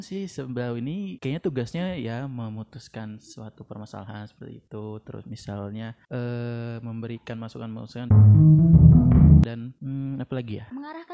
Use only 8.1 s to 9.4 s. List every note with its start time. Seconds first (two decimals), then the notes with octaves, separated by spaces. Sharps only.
8.11 G#2
8.34 D#3
8.58 E3
8.73 D#2 B2 D#3 F3
8.92 E1 B3
9.14 D#2 D3 F3 G#3